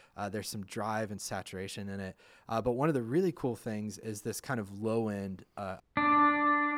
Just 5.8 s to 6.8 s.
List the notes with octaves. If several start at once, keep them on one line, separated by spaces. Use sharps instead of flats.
D4